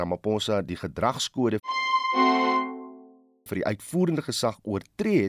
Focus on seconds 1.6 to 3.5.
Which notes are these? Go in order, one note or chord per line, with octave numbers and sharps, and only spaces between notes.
C6
A3 C4 F#4 C6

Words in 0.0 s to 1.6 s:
Ramaphosa die gedragskode